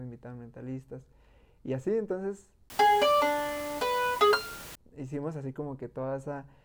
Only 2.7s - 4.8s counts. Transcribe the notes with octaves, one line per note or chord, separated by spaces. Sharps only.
G#4
D5
D4
B4
G#4
F6